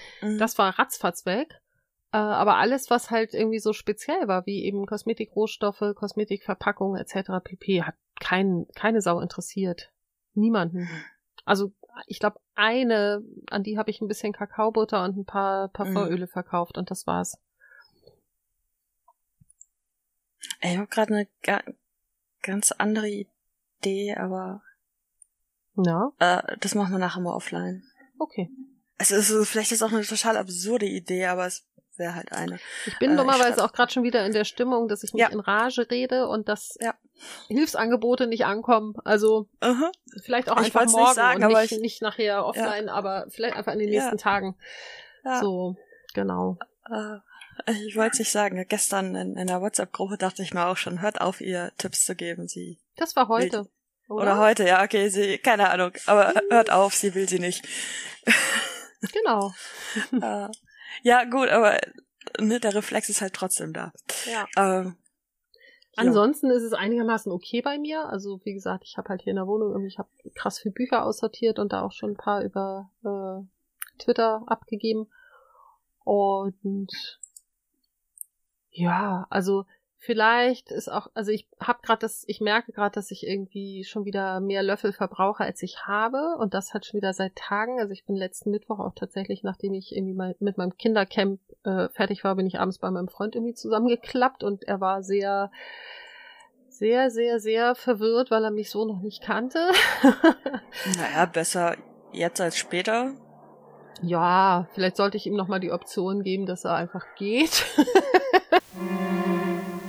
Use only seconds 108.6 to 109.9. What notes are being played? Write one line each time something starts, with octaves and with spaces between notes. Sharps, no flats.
F#3 G3 F4